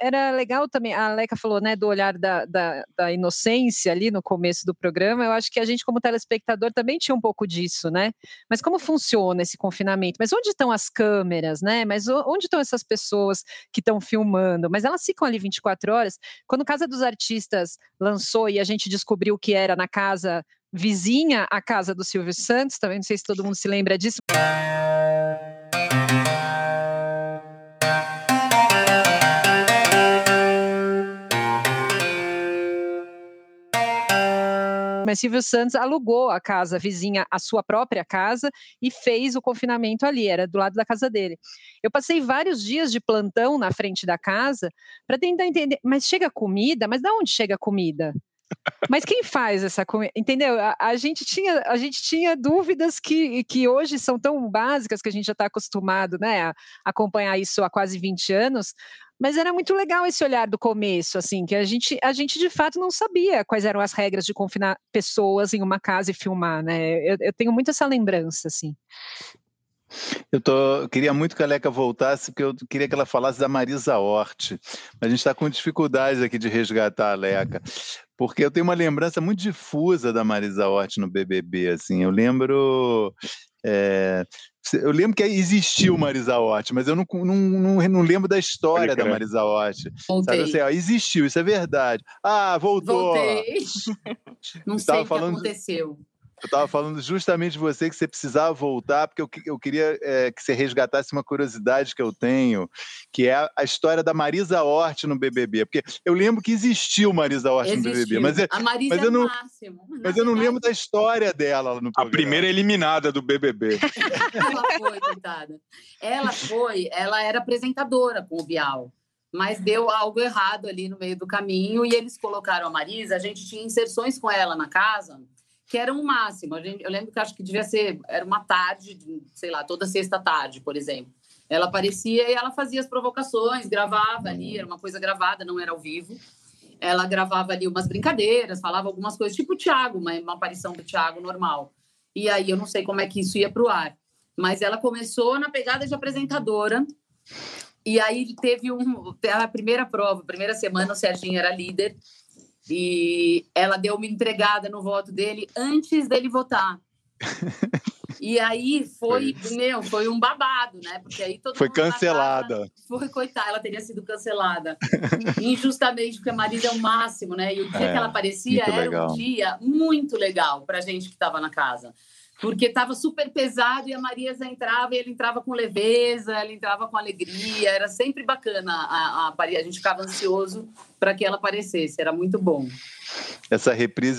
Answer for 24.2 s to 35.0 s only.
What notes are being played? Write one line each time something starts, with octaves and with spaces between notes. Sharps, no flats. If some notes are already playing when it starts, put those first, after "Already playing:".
F3
D#3
F3
C3
C3
D#3
D#3
C4
A#3
G3
G3
F3
D#3
G3
A#3
F3
G3
G3
A#2
C3
G3
F3
A#3
G3